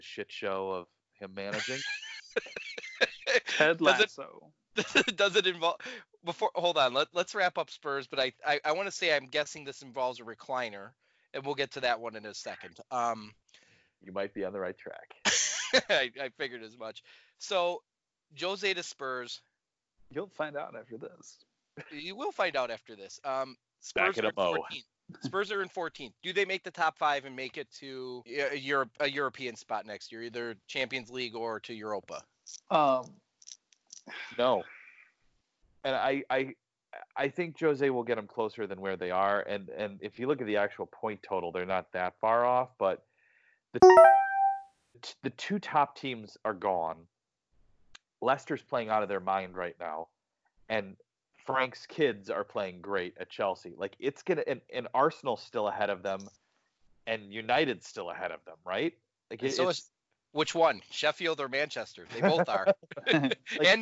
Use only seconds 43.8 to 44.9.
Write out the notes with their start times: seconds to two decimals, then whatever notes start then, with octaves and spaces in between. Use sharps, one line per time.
43.82 F#4
43.90 A#5
43.97 E5
44.04 G5